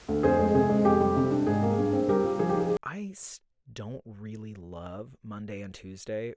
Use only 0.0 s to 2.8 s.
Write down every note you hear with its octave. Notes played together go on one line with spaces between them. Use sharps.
D2
F2 G#4 C5
G#3
C3 G#4
G#3
F2 G4
G3
C3
D4
G#2 G#4
A#3
G2
C4
G3 G4 A#4
F4
F3 G#4
G4
D#4
G#4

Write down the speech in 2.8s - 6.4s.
I don't really love Monday and Tuesday